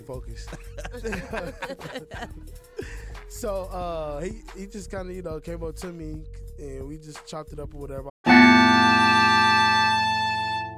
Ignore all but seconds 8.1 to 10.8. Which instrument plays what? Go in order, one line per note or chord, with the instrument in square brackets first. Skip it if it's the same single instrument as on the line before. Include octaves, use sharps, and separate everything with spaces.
[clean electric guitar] F2 A2 F#5 [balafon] B3 C4 F4 [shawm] G4 [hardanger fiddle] A5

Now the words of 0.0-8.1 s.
focused. so uh, he he just kind of you know came up to me and we just chopped it up or whatever.